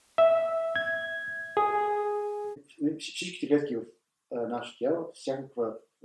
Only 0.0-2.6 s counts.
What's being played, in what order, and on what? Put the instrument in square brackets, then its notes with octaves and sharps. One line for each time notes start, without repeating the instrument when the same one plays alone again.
[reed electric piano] E5
G#6
G#4